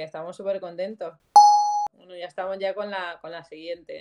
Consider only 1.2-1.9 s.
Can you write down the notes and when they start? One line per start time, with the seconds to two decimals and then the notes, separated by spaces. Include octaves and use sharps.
1.36 G#5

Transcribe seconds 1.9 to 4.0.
Bueno, ya estamos ya con la, con la siguiente.